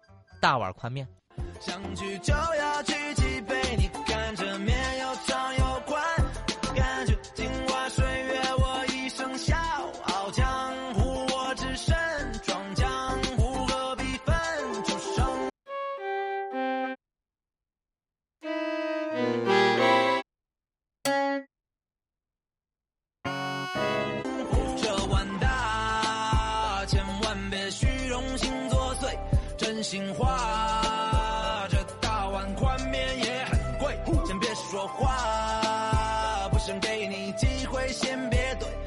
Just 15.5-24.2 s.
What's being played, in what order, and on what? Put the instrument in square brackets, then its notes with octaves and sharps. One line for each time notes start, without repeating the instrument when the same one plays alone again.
[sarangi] C#5
G4
C4
[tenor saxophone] D#4 [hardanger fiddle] E4
[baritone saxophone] A#2 [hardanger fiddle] B3
[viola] G3 [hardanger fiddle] G4 G#4
[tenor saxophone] C4 [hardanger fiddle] E4 G4 [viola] C#5 B5
[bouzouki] C#4
[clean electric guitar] C#3 F#3 [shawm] F#4
[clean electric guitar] C#2 A2 [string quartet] G#4 B4 E5 [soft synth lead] D#5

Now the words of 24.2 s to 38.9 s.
负？这碗大，千万别虚荣心作祟，真心话，想给你机会，先别怼，